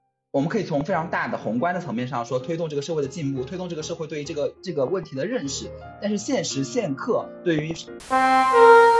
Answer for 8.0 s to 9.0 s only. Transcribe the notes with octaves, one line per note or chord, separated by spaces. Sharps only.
C4
A#4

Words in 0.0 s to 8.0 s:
我们可以从非常大的宏观的层面上说，推动这个社会的进步，推动这个社会对于这个这个问题的认识。但是现时现刻，对于